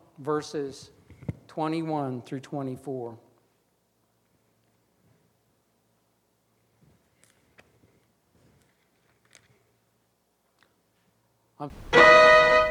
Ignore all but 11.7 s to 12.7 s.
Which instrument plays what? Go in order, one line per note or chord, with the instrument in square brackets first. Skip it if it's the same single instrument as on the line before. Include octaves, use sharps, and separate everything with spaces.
[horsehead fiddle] B4 D#5